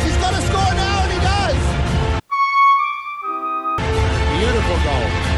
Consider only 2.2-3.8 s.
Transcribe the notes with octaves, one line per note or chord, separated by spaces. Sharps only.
C#6
D6
C4 E4 G4 D#6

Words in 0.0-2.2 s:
He's got to score now, and he does.